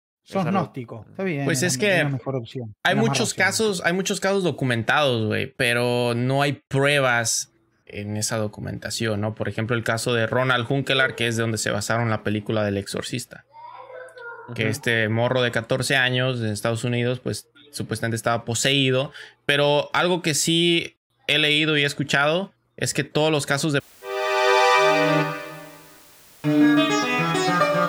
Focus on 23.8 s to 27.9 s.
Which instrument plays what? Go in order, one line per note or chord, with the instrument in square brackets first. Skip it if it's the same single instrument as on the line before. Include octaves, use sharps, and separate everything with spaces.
[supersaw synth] G4 B4 D#5 A5 D6
D#3 D4
[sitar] D3
A#3
D#4
G#4
B3
E3
F#4
F3
D5
F3